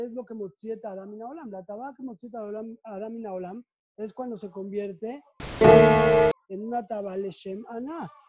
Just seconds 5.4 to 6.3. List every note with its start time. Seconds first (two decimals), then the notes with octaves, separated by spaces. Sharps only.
5.61 D#2 A3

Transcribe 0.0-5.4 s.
es lo que mochieta Adam min haolam. La Atabá que mochieta Adam Adam min haolam es cuando se convierte